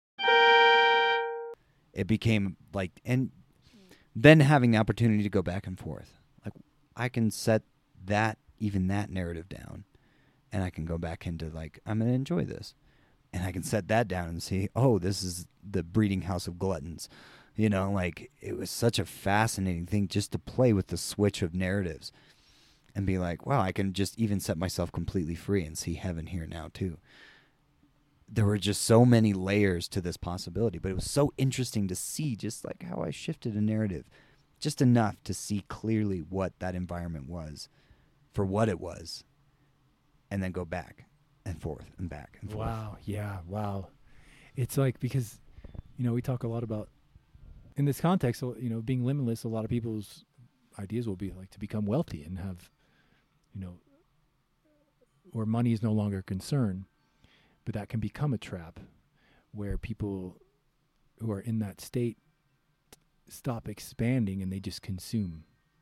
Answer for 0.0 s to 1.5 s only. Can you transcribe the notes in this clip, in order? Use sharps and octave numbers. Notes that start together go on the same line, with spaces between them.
A#4 G5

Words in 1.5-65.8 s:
It became like and then having the opportunity to go back and forth. Like i can set that even that narrative down and i can go back into like i'm going to enjoy this. And i can set that down and see oh this is the breeding house of gluttons. You know like it was such a fascinating thing just to play with the switch of narratives and be like, wow, I can just even set myself completely free and see heaven here now too. There were just so many layers to this possibility, but it was so interesting to see just like how I shifted a narrative just enough to see clearly what that environment was for what it was and then go back and forth and back and forth. Wow. Yeah. Wow. It's like because, you know, we talk a lot about in this context. Uh, you know, being limitless. A lot of people's ideas will be like to become wealthy and have, you know, where money is no longer a concern, but that can become a trap, where people who are in that state stop expanding and they just consume.